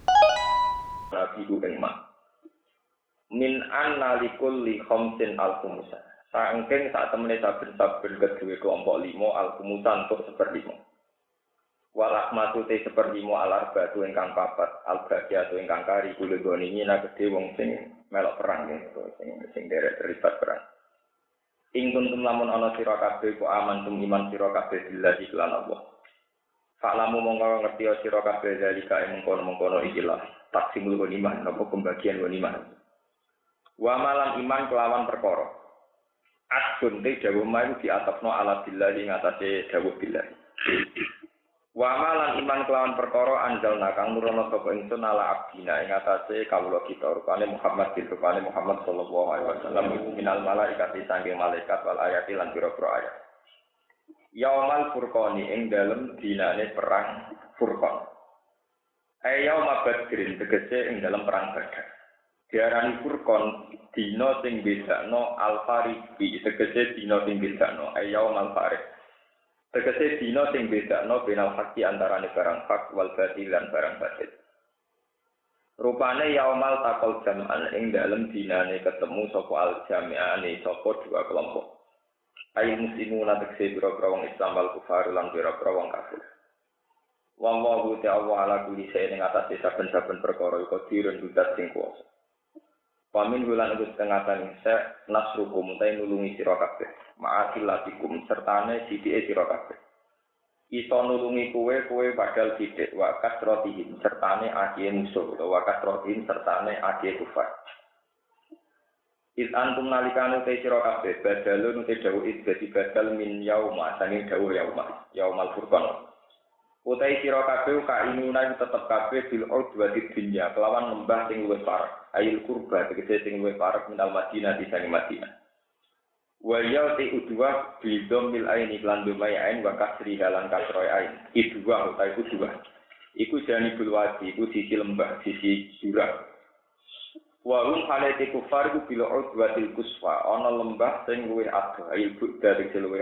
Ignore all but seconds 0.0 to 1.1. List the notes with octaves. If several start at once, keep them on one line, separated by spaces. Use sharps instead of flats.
F#5
G#5
D#5
F#5
B5